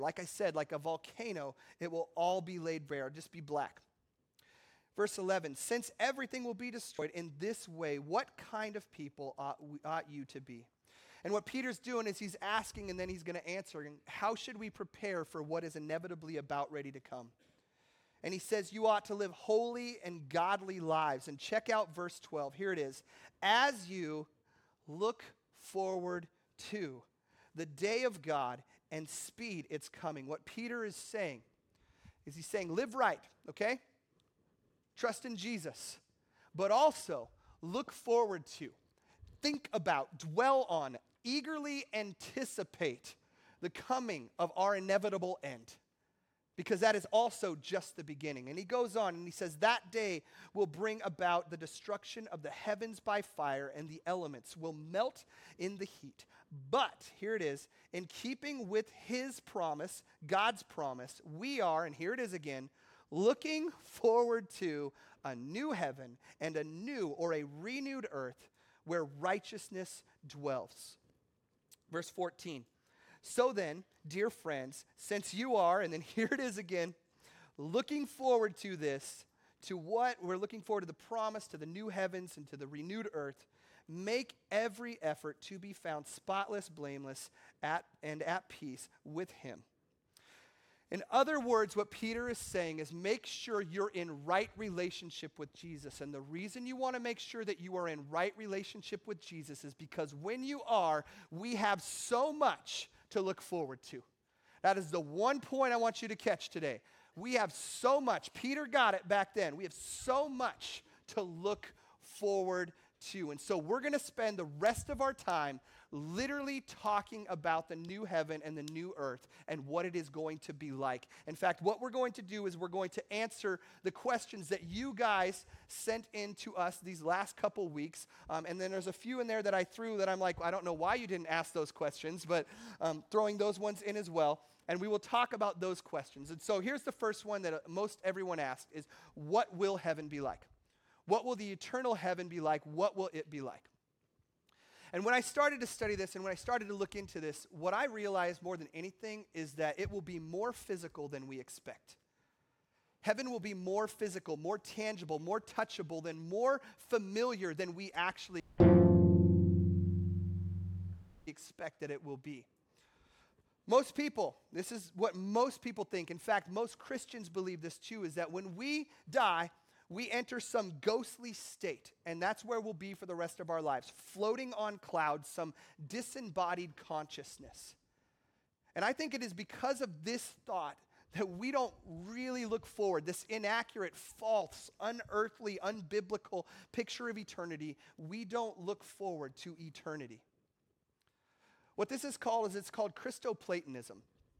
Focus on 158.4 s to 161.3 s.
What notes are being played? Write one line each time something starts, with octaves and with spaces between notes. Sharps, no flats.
F#2 A2 E3 F3